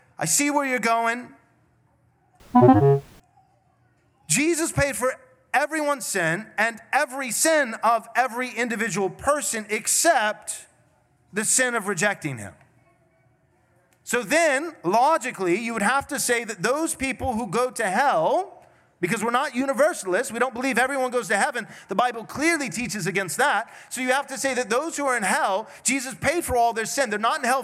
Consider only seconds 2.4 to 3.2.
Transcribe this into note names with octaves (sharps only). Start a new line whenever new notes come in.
B3
B2
C4
G#2
C#3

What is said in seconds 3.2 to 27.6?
Jesus paid for everyone's sin and every sin of every individual person except the sin of rejecting him. So then, logically, you would have to say that those people who go to hell, because we're not universalists, we don't believe everyone goes to heaven. The Bible clearly teaches against that. So you have to say that those who are in hell, Jesus paid for all their sin. They're not in hell